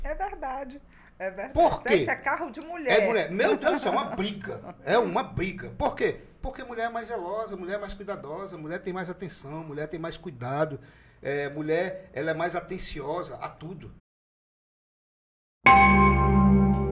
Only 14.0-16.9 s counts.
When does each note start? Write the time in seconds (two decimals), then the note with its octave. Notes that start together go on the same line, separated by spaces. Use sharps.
15.66 C#2 G3 G5 C6 C#7